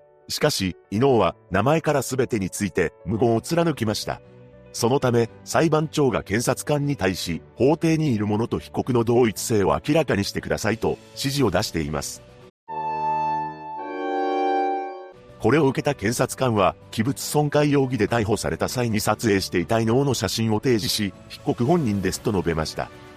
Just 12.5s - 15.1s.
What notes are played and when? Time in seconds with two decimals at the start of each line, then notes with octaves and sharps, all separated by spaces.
12.70 D#2 A5
13.79 D4 F4 F#4 A#4 C#5 G5